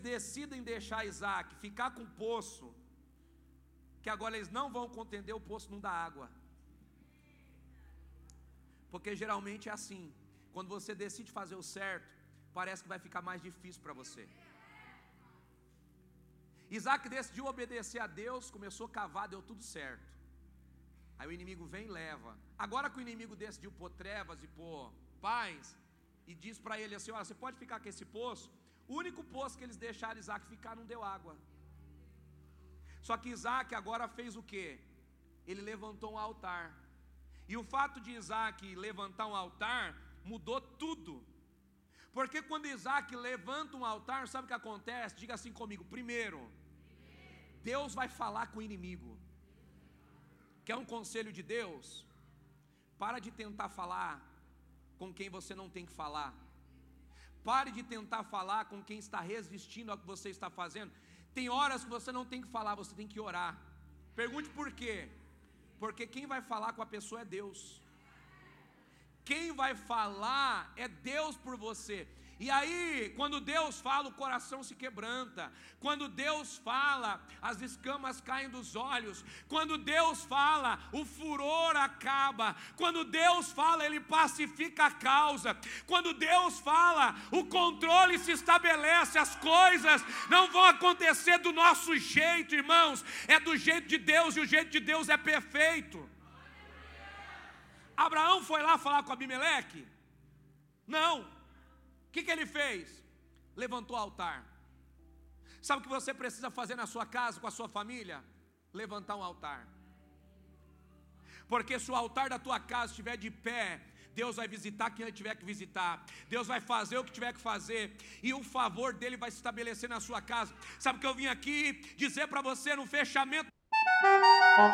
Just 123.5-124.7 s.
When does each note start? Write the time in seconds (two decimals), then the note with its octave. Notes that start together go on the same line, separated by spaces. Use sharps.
123.73 A5
123.87 F#5
124.03 G4
124.23 A#5
124.41 F#5
124.57 G#3